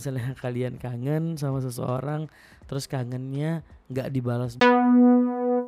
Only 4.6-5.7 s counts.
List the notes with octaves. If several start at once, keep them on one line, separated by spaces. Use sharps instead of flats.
B3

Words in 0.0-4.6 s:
misalnya kalian kangen sama seseorang terus kangennya nggak dibalas